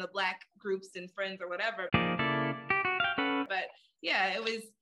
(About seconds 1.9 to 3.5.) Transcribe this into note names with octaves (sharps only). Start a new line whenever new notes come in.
F3 A#3 D#4 G#4 D5
C#3 A#3 E4 A4 D5
G4
F#4
F5 G5
C#4 A4 B4 F#5